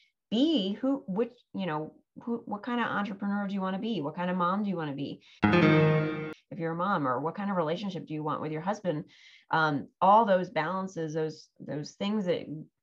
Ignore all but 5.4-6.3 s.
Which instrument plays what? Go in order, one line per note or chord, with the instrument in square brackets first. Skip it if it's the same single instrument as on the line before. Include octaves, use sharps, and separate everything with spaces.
[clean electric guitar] G#2
F3
D#3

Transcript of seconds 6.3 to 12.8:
if you're a mom, or what kind of relationship do you want with your husband? Um, all those balances, those those things that